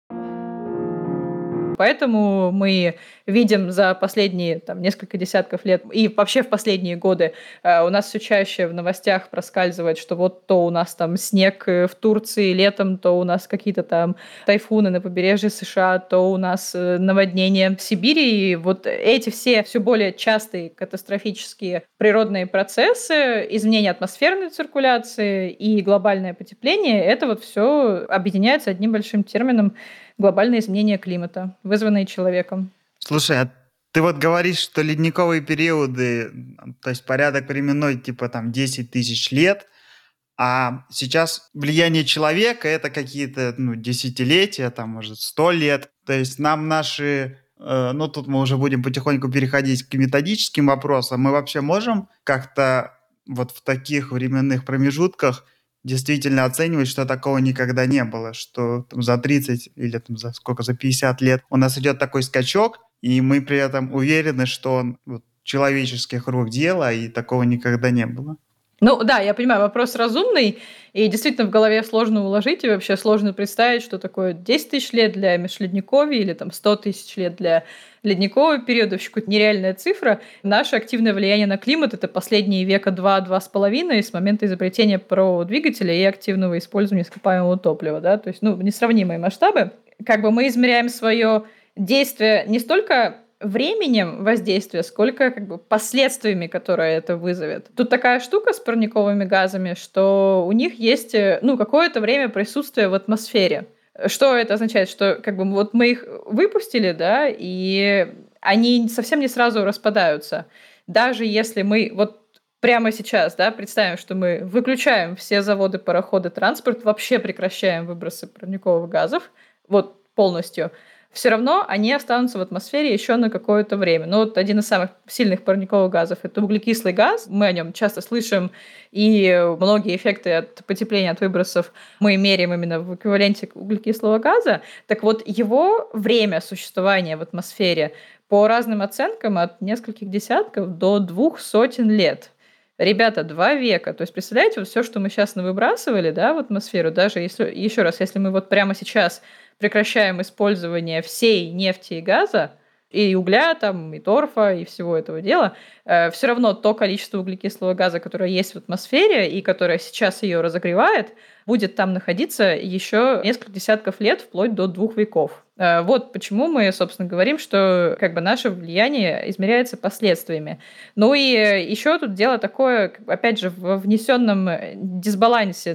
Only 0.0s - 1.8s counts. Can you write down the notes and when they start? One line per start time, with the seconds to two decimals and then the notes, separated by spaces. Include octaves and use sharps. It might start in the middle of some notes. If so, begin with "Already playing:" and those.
0.10 F3 A#3
0.57 G#3
0.66 F3
0.74 D#3 G#3
1.04 C#3 F3
1.52 A#2 D#3